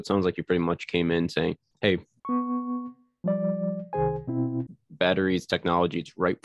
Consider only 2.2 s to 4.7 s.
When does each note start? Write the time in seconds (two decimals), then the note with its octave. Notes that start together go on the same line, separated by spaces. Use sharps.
2.25 B3 C#6
3.24 F3 G3 D5
3.93 C2 C3 D#3 G#4 C5 G#5
4.27 B2 C4 E4